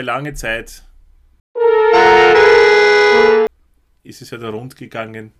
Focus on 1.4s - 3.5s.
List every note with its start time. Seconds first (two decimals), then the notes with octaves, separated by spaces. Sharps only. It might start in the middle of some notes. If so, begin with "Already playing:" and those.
1.57 A4 A#4
1.94 F4 F#5 A#5
2.34 G#4 B4
3.10 A#3 A4